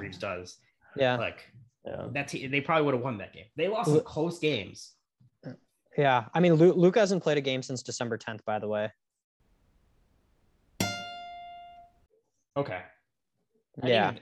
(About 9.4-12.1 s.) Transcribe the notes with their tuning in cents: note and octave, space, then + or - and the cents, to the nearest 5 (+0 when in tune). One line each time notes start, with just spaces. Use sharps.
F5 +5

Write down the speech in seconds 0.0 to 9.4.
Reaves does, yeah. Like yeah. that they probably would have won that game. They lost some close games. Yeah. I mean, Luka hasn't played a game since December 10th, by the way.